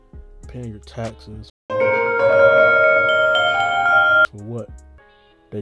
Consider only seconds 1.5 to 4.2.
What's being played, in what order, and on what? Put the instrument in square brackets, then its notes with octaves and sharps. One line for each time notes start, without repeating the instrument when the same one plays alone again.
[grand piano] C5
[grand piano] A#4 [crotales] C#7
[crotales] F6
[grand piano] C#5
[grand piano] D#5 [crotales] F6
[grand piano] C#5
[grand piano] D#5 [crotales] C#7
[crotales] C#7
[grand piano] D#5
[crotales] G7
[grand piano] F5 [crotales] G7
[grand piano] G5
[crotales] G7
[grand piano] G5
[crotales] F6
[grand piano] D#5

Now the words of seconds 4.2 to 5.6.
for what? They